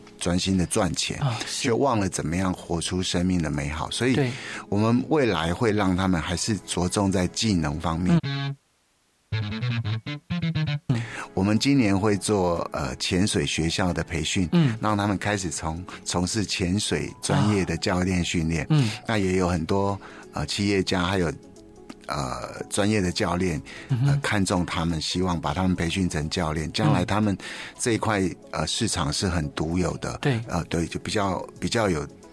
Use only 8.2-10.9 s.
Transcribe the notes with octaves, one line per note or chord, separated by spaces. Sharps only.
C#3
A2
G#2
A2
B2
A#2
G#2
A2
D3
F3
E3
D#3
D3